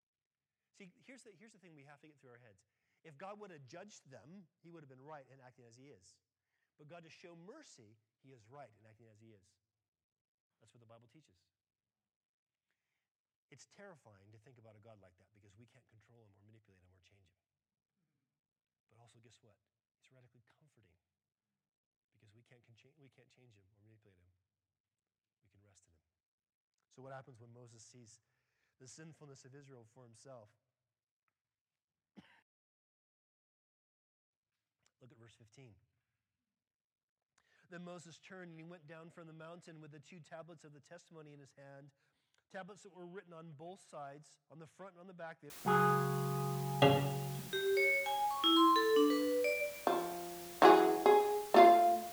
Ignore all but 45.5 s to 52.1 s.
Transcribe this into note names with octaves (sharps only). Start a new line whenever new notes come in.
C#2 F#3 G#4
C#3
G4
C#5
G#5
C#6
E4
C6
A4
D4
B4
D5
F3
E3 F#3 G#4
G#4
A3 F4 F5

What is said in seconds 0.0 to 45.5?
See, here's the, here's the thing we have to get through our heads. If God would have judged them, he would have been right in acting as he is. But God, to show mercy, he is right in acting as he is. That's what the Bible teaches. It's terrifying to think about a God like that because we can't control him or manipulate him or change him. But also, guess what? It's radically comforting because we can't, we can't change him or manipulate him. We can rest in him. So, what happens when Moses sees the sinfulness of Israel for himself? Look at verse 15. Then Moses turned and he went down from the mountain with the two tablets of the testimony in his hand. Tablets that were written on both sides, on the front and on the back, they